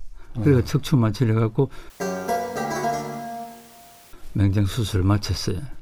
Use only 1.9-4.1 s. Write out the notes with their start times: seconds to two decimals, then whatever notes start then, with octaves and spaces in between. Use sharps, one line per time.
2.00 F#2 G4
2.28 A#3 B4
2.56 D2 G4
2.71 E4
2.75 F#4
2.83 A#3
2.93 D4